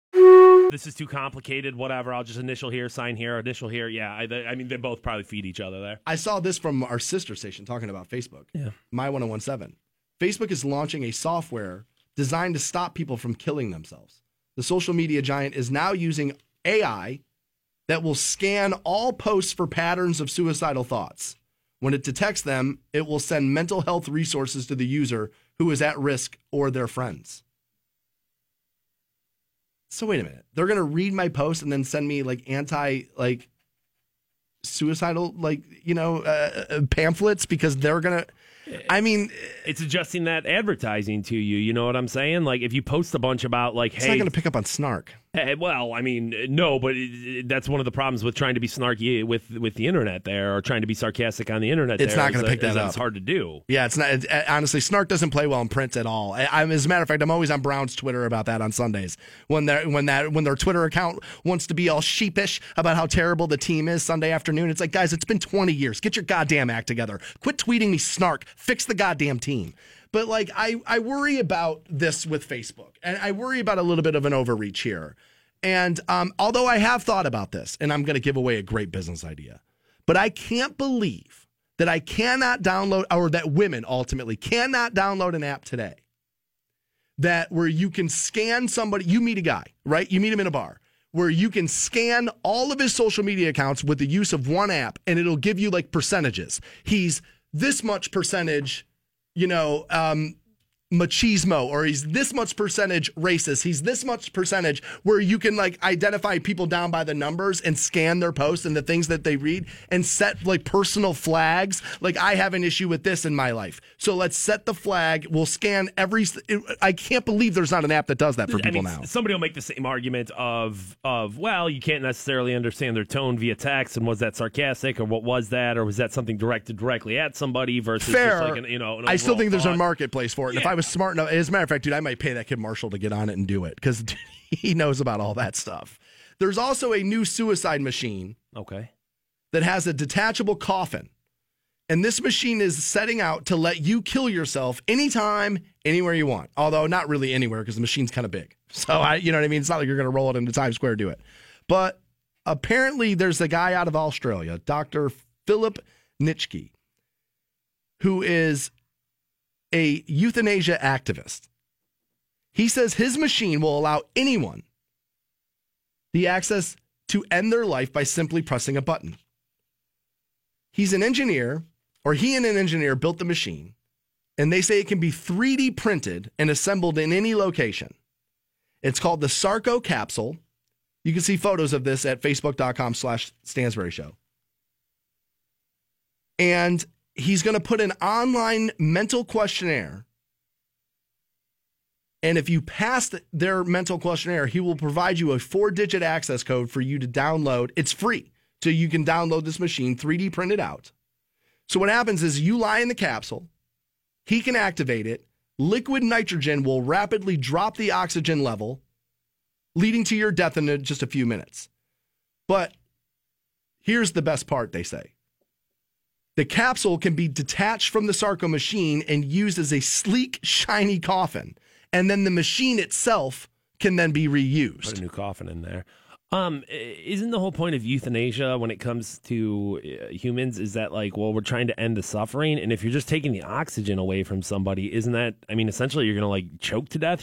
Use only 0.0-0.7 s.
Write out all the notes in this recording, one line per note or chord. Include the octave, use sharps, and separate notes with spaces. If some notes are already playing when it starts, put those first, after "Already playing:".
F#4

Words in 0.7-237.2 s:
This is too complicated. Whatever. I'll just initial here, sign here, initial here. Yeah. I, I mean, they both probably feed each other there. I saw this from our sister station talking about Facebook. Yeah. My 1017. Facebook is launching a software designed to stop people from killing themselves. The social media giant is now using AI that will scan all posts for patterns of suicidal thoughts. When it detects them, it will send mental health resources to the user who is at risk or their friends. So wait a minute. They're going to read my post and then send me like anti like suicidal like, you know, uh, uh, pamphlets because they're going to I mean, It's adjusting that advertising to you. You know what I'm saying? Like if you post a bunch about like, it's hey, not going to pick up on snark. Eh, well, I mean, eh, no, but it, it- that's one of the problems with trying to be snarky with with the internet there, or trying to be sarcastic on the internet. It's there, not gonna pick that that up. It's hard to do. Yeah, it's not. Eh, honestly, Snark doesn't play well in print at all. I, I'm, as a matter of fact, I'm always on Brown's Twitter about that on Sundays when their when that when their Twitter account wants to be all sheepish about how terrible the team is Sunday afternoon. It's like, guys, it's been 20 years. Get your goddamn act together. Quit tweeting me Snark. Fix the goddamn team. But like, I I worry about this with Facebook, and I worry about a little bit of an overreach here. And um, although I have thought about this, and I'm going to give away a great business idea, but I can't believe that I cannot download, or that women ultimately cannot download an app today that where you can scan somebody, you meet a guy, right? You meet him in a bar where you can scan all of his social media accounts with the use of one app and it'll give you like percentages. He's this much percentage, you know, um, machismo or he's this much percentage racist he's this much percentage where you can like identify people down by the numbers and scan their posts and the things that they read and set like personal flags like i have an issue with this in my life so let's set the flag we'll scan every i can't believe there's not an app that does that for I people mean, now somebody will make the same argument of of well, you can't necessarily understand their tone via text, and was that sarcastic, or what was that, or was that something directed directly at somebody versus fair. just like an, you know? an I still think there's a marketplace for it. And if I was smart enough, as a matter of fact, dude, I might pay that kid Marshall to get on it and do it because he knows about all that stuff. There's also a new suicide machine Okay. that has a detachable coffin. And this machine is setting out to let you kill yourself anytime, anywhere you want. Although not really anywhere because the machine's kind of big. So I, you know what I mean? It's not like you're going to roll it into Times Square do it. But apparently there's a guy out of Australia, Dr. Philip Nitschke, who is a euthanasia activist. He says his machine will allow anyone the access to end their life by simply pressing a button. He's an engineer, or he and an engineer built the machine, and they say it can be 3D printed and assembled in any location. It's called the Sarco capsule. You can see photos of this at facebook.com slash Stansbury Show. And he's going to put an online mental questionnaire. And if you pass their mental questionnaire, he will provide you a four digit access code for you to download. It's free. So you can download this machine, 3D printed out. So what happens is you lie in the capsule, he can activate it, liquid nitrogen will rapidly drop the oxygen level, leading to your death in just a few minutes. But here's the best part, they say. The capsule can be detached from the Sarco machine and used as a sleek, shiny coffin. And then the machine itself can then be reused. Put a new coffin in there. Um, isn't the whole point of euthanasia when it comes to uh, humans is that like, well, we're trying to end the suffering, and if you're just taking the oxygen away from somebody, isn't that? I mean, essentially, you're gonna like choke to death.